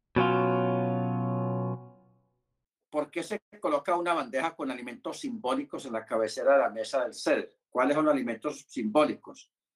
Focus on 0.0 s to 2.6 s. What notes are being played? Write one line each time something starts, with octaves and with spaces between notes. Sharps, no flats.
B2 F#3 C#4 F4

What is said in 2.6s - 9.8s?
¿por qué se coloca una bandeja con alimentos simbólicos en la cabecera de la mesa del ser? ¿Cuáles son los alimentos simbólicos?